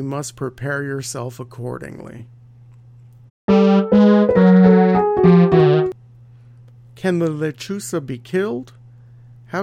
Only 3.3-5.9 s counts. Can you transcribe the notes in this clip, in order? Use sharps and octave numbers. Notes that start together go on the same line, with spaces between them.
G3 A4
G#3 B4
B4
F#3 A#4
A4
G#4
F#4
F3 G4
E3 F#4
D#3
D3
D#3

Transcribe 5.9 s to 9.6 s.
Can the lechuza be killed? How